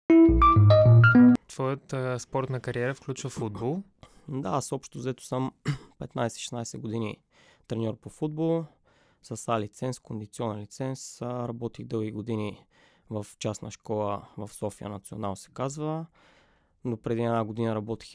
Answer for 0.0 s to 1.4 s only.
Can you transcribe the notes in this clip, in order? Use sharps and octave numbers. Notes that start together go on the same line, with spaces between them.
E4
A#1
D6
G#2
D#5
A#2
F6
B3